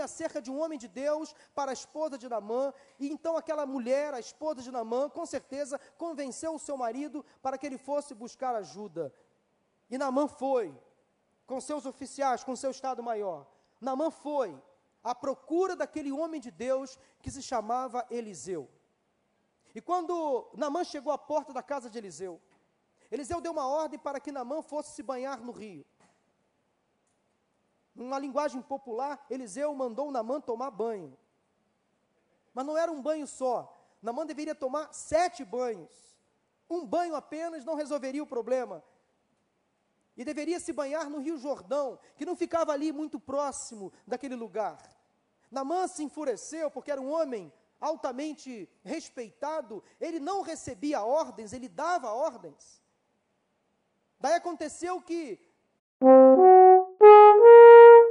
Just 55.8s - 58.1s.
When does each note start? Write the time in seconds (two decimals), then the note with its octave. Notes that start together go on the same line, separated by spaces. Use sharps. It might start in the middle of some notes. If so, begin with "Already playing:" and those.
56.03 C4
56.37 F#4
57.02 G#4
57.41 A#4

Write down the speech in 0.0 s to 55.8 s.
acerca de um homem de Deus para a esposa de Namã, e então aquela mulher, a esposa de Namã, com certeza convenceu o seu marido para que ele fosse buscar ajuda. E Namã foi, com seus oficiais, com seu estado maior. Namã foi à procura daquele homem de Deus que se chamava Eliseu. E quando Namã chegou à porta da casa de Eliseu, Eliseu deu uma ordem para que Namã fosse se banhar no rio. Numa linguagem popular, Eliseu mandou Namã tomar banho. Mas não era um banho só. Namã deveria tomar sete banhos. Um banho apenas não resolveria o problema. E deveria se banhar no Rio Jordão, que não ficava ali muito próximo daquele lugar. Namã se enfureceu porque era um homem altamente respeitado, ele não recebia ordens, ele dava ordens. Daí aconteceu que